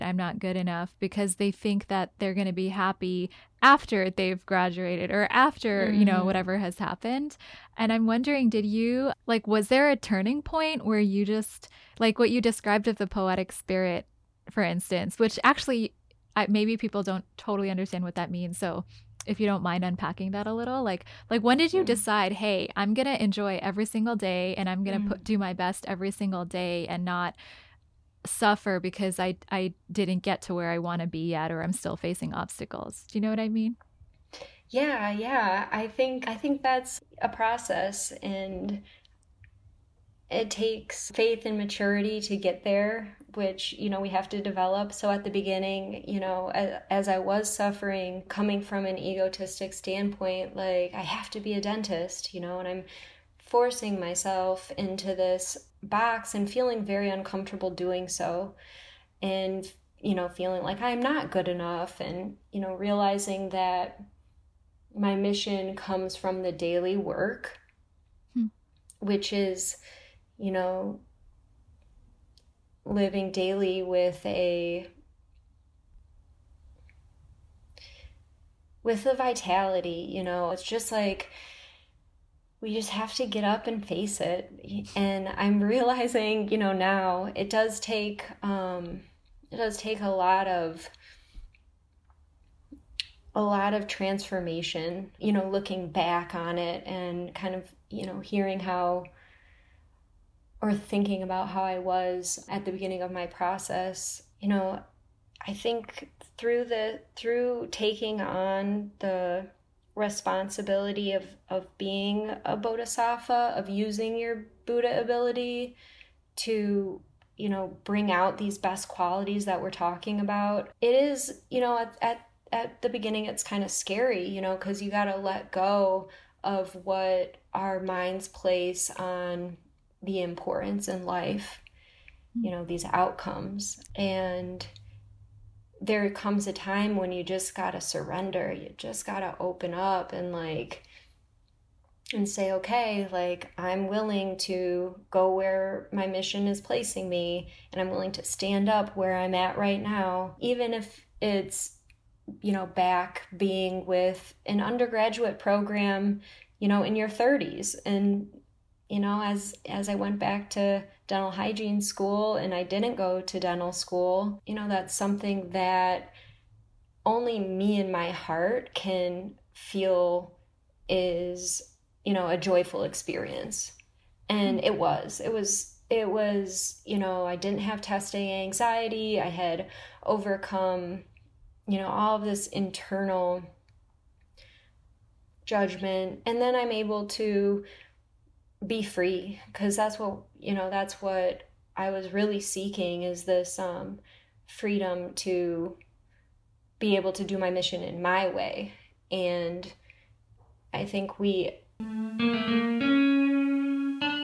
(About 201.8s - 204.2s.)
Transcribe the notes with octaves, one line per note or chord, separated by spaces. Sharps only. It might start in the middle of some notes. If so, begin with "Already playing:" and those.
Already playing: A3
A#3
A3
A#3
C#4
D4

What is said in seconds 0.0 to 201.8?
I'm not good enough because they think that they're going to be happy after they've graduated or after, mm. you know, mm. whatever has happened. And I'm wondering, did you, like, was there a turning point where you just, like what you described of the poetic spirit, for instance, which actually I, maybe people don't totally understand what that means. So if you don't mind unpacking that a little like like when did you mm. decide hey i'm gonna enjoy every single day and i'm gonna mm. put do my best every single day and not suffer because I I didn't get to where I want to be yet or I'm still facing obstacles. Do you know what I mean? Yeah, yeah. I think I think that's a process and it takes faith and maturity to get there, which, you know, we have to develop. So at the beginning, you know, as, as I was suffering, coming from an egotistic standpoint, like I have to be a dentist, you know, and I'm forcing myself into this box and feeling very uncomfortable doing so and you know feeling like i'm not good enough and you know realizing that my mission comes from the daily work hmm. which is you know living daily with a with a vitality you know it's just like we just have to get up and face it. And I'm realizing, you know, now it does take um, it does take a lot of a lot of transformation, you know, looking back on it and kind of, you know, hearing how or thinking about how I was at the beginning of my process, you know, I think through the through taking on the responsibility of of being a bodhisattva of using your Buddhability to you know bring out these best qualities that we're talking about. It is you know at at, at the beginning it's kind of scary you know because you got to let go of what our minds place on the importance in life you know these outcomes. And there comes a time when you just gotta surrender. You just gotta open up and like, and say, okay, like I'm willing to go where my mission is placing me, and I'm willing to stand up where I'm at right now, even if it's, you know, back being with an undergraduate program, you know, in your 30s. And, you know, as as I went back to dental hygiene school and I didn't go to dental school, you know, that's something that only me and my heart can feel is, you know, a joyful experience. And it was. It was it was, you know, I didn't have testing anxiety. I had overcome, you know, all of this internal judgment. And then I'm able to be free because that's what you know that's what i was really seeking is this um, freedom to be able to do my mission in my way. And i think we